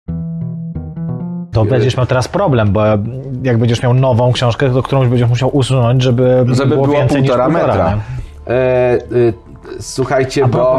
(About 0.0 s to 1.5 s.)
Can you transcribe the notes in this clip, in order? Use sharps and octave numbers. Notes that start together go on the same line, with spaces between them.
E2 E3
B2
E2 D#3
E3
B2
F3